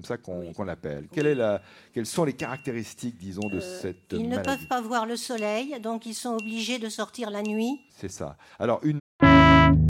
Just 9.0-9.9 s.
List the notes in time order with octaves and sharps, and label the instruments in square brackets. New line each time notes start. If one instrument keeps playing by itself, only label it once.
[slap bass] D#2 G#2 D#3 [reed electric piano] C#4 [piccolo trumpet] E4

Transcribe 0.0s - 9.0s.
ça qu'on l'appelle. Quelle Quelles sont les caractéristiques, disons, de cette Euh, Ils ne maladie peuvent pas voir le soleil, donc ils sont obligés de sortir la nuit. C'est ça. Alors, une